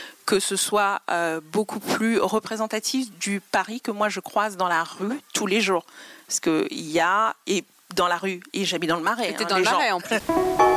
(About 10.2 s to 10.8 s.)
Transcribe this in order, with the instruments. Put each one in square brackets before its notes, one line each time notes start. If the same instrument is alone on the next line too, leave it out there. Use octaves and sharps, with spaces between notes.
[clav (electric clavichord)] E4
F#4
[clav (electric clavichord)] F#4 [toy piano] A#4 D#5 G#5 C#6